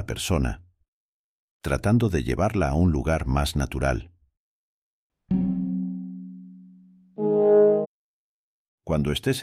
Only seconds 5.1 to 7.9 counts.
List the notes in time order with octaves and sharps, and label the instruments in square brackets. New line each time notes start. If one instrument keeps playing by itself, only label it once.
[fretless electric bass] F#3 C4
[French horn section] D#3 G#3